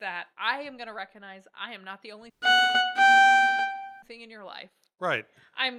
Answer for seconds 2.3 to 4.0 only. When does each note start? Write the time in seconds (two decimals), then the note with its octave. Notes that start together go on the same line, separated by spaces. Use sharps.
2.44 F#5
2.97 G5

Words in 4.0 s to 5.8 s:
thing in your life. Right. I'm